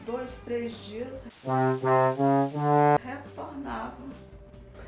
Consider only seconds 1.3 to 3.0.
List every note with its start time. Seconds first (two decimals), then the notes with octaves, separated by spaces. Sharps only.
1.46 C3
1.83 C3
2.18 C#3
2.54 D3